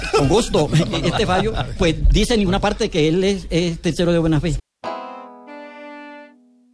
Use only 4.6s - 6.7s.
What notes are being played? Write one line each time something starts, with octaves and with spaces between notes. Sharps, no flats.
G#3 B3 C4 E4 G#4
D4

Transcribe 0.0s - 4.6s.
con gusto, este fallo, pues dice en ninguna parte que él es, es tercero de buena fe.